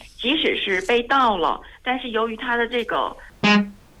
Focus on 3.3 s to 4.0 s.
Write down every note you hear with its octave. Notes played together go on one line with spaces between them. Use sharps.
G#3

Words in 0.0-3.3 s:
即使是被盗了，但是由于它的这个。